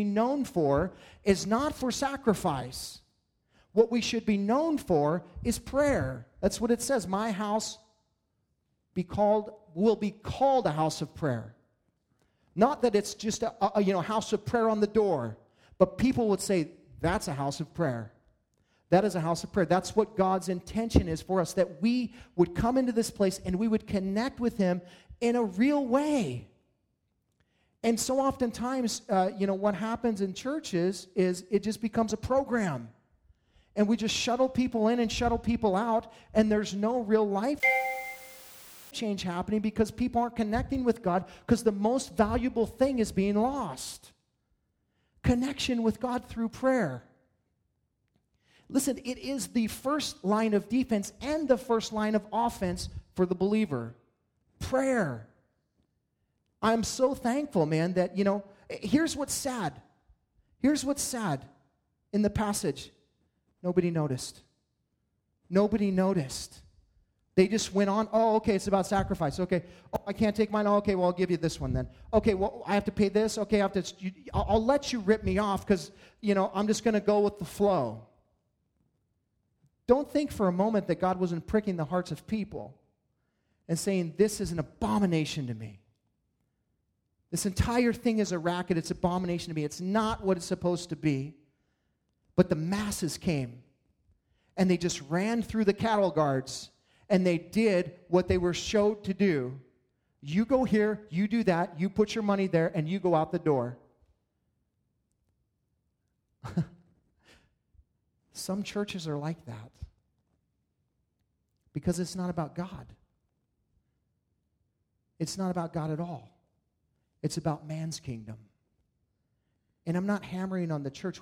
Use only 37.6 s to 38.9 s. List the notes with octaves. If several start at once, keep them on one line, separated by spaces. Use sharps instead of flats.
C5 G5 C7